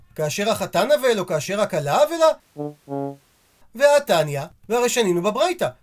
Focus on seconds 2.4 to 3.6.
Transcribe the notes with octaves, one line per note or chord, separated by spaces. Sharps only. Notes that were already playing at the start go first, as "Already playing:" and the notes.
D3
C#3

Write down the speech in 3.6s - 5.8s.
והתניא, והרי שנינו בברייתא.